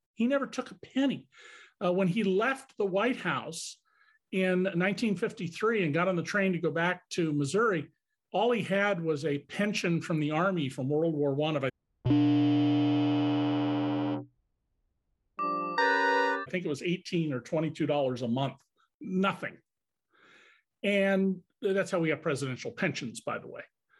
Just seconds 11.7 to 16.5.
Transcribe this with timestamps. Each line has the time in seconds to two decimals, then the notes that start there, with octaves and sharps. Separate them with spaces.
12.06 B2 D4
15.39 F3 G3 D4 D6
15.78 C#4 G4 A#4 B4 A#5 G6 A6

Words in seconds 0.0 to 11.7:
He never took a penny. Uh, when he left the White House, in 1953 and got on the train to go back to Missouri, all he had was a pension from the Army from World War One of I